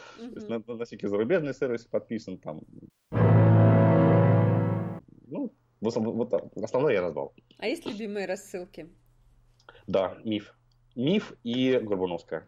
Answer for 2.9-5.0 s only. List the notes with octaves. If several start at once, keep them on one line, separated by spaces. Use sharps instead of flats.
A2 C3 E3 F#3 A3 A#3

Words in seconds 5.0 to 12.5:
ну, вот, вот основное я назвал. А есть любимые рассылки? Да, миф. Миф и Горбуновская.